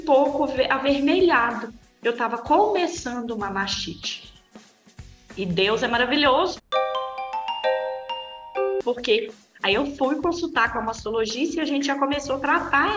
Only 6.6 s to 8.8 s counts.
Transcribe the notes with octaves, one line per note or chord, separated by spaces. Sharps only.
C5 D#5 G5 D6
C6
G5
A5
A#5
C5 D#5 G5 A5
A#5
G4 C5 G5